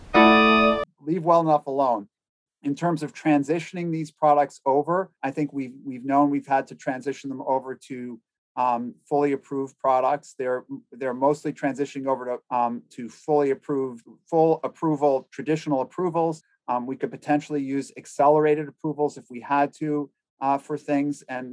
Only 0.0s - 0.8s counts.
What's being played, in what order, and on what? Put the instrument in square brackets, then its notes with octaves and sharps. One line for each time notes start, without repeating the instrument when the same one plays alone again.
[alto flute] A3 [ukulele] E4 A4 F#5 [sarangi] D5 [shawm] D#6